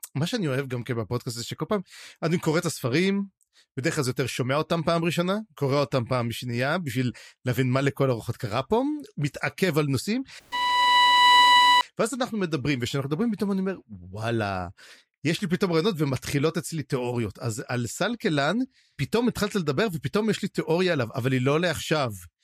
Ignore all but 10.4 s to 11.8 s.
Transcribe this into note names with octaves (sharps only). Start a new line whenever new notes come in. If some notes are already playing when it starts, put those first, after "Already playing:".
B5